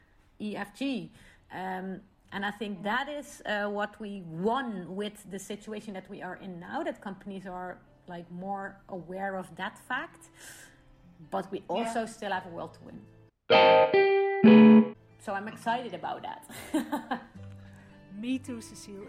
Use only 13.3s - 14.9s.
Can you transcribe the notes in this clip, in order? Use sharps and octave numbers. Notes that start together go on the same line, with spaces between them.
A#4 C5 D#5 E5 G5 A5
G4
A3 G#4 B4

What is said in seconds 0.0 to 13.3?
E, F, G. Um, and I think that is uh, what we won with the situation that we are in now. That companies are like more aware of that fact, but we also yeah. still have a world to win.